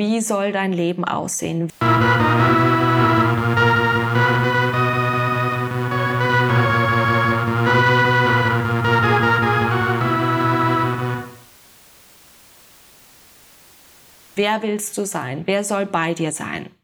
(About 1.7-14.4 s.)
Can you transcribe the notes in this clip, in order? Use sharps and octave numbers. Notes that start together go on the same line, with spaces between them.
A#2 E4
A#2 B4
A#2 D#4
B2 E4
B2
B2
A#2
A#2
A#2
A#2 A#4
A#2
A#2
B2 B4
B2
B4
B2
B2 D#5
B2
B2
B2
B2
B2
B2 C#5
B2
B4
B2
A#2 C#5
A#2
A#2
A#2
A#2
A#2
B2 B4
B2
B2
A#2
A#2
A#2
A#2 A#4
A#2 G#4
A#2 A#4
A#2 G#4
A#2
F#4
A#2
B2 E4
B2
B2
B2
B2
B2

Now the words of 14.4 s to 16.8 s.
Wer willst du sein? Wer soll bei dir sein?